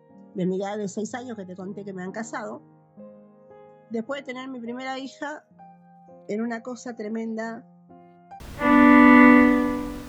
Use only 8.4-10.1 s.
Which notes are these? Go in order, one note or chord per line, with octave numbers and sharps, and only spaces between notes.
B3 D4